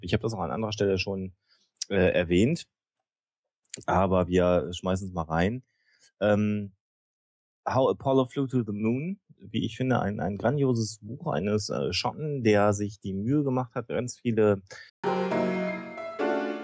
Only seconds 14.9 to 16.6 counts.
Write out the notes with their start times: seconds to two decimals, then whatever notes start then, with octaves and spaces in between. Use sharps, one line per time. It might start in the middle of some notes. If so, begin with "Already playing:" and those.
15.04 F#3 G4 A#4 C5
15.31 F#3 A#3 D#4 E4
15.67 C7
15.98 E5
16.19 A3 C#4 D4 F4 F#4